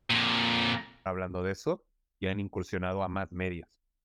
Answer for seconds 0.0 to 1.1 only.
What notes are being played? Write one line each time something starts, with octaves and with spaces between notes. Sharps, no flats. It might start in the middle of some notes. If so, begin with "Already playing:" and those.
F2 A#2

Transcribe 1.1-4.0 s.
hablando de eso y han incursionado a más medios.